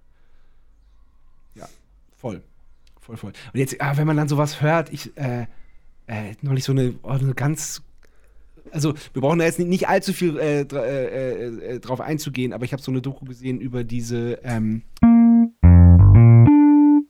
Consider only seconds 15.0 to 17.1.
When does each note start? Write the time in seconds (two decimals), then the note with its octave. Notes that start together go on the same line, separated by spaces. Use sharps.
15.03 A#3
15.64 F2
15.99 G1
16.15 A#2
16.47 D4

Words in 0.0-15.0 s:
Ja, voll. Voll, voll. Und jetzt, ah, wenn man dann sowas hört, ich, äh, äh, neulich so eine, oh, eine ganz, also wir brauchen da jetzt nicht, nicht allzu viel äh, dra äh, äh, äh, drauf einzugehen, aber ich habe so eine Doku gesehen über diese, ähm,